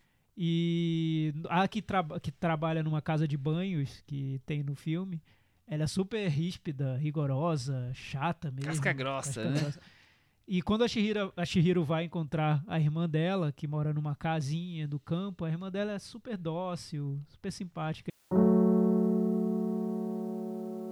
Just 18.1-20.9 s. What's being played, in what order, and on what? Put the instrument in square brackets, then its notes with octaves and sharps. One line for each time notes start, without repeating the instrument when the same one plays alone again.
[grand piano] F#3 A3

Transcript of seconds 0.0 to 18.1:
E a que, traba- que trabalha numa casa de banhos que tem no filme, ela é super ríspida, rigorosa, chata mesmo. Casca grossa, casca né? E quando a Shihiro, a Shihiro vai encontrar a irmã dela, que mora numa casinha do campo, a irmã dela é super dócil, super simpática.